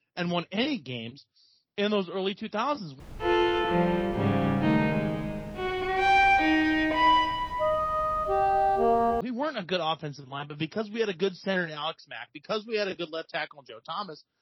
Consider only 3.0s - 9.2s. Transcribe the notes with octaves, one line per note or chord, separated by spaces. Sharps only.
F4 A4 B4
F3 G3
G#2 C#3 G3
D#3 A3 D#4
G#3
F#4
G5
D#4
B5
D#5
G4
A#3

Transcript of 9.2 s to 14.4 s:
We weren't a good offensive line, but because we had a good center in Alex Mack, because we had a good left tackle in Joe Thomas,